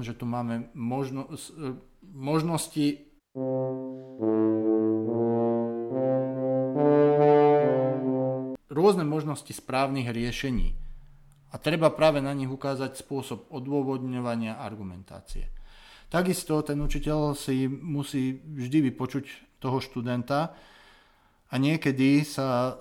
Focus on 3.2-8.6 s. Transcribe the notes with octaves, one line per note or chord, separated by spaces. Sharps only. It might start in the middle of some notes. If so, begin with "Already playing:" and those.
C3
A2
A2
A#2
C3
C3
D3
D3
C3
C3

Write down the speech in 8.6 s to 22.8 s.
rôzne možnosti správnych riešení. A treba práve na nich ukázať spôsob odôvodňovania argumentácie. Takisto ten učiteľ si musí vždy vypočuť toho študenta a niekedy sa